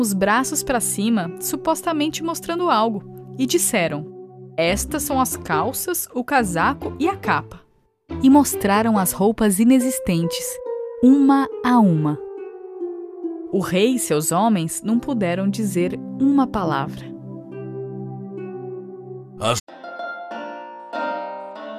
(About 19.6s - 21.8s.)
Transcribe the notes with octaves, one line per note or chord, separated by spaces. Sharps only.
F3 C4
F5
F5
F3 A#3 D4
G3 C4 D#4 F5
D#3 A3 D4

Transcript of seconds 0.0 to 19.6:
os braços para cima, supostamente mostrando algo, e disseram: Estas são as calças, o casaco e a capa. E mostraram as roupas inexistentes, uma a uma. O rei e seus homens não puderam dizer uma palavra. As